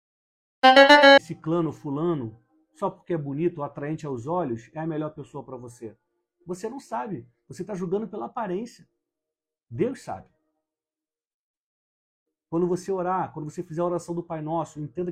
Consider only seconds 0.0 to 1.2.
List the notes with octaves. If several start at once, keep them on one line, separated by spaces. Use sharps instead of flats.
C4
C#4
D4
C#4